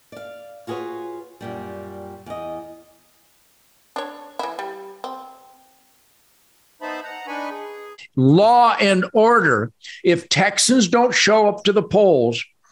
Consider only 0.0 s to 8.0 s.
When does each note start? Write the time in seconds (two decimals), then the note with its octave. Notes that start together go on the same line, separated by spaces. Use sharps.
0.12 D5 F5
0.67 F4 F#4 G#4 A4 B4 C#5
1.41 F#2 A#2 G3
2.26 E2 D#5
3.96 D4 C#5
4.39 E3 E4
4.59 G3
5.04 C4
6.82 B3 D#4 C5 E5 A5 B5
7.04 F#5 A#5
7.27 D4 D#4 B4 G#5 B5 C#6
7.51 G#4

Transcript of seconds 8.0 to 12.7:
law and order. If Texans don't show up to the polls,